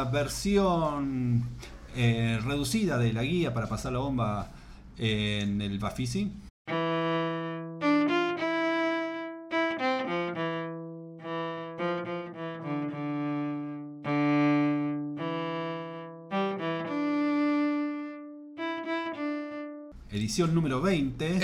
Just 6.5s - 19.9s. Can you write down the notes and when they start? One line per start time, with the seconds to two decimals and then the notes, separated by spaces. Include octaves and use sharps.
6.68 E3
7.81 D4
8.09 F4
8.39 E4
9.51 E4
9.80 C4
10.08 F3
10.36 E3
11.22 E3
11.78 F3
12.07 F3
12.35 E3
12.63 D3
12.91 D3
14.04 D3
15.18 E3
16.31 G3
16.60 E3
16.88 D4
18.58 E4
18.86 E4
19.15 D4